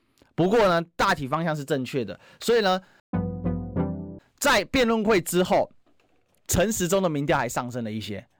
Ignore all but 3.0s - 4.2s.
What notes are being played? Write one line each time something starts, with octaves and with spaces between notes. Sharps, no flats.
A1 G2 F3 B3
A1 G2 F3 B3
F2 C3 E3 G3 D4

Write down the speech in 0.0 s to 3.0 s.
不过呢，大体方向是正确的。所以呢，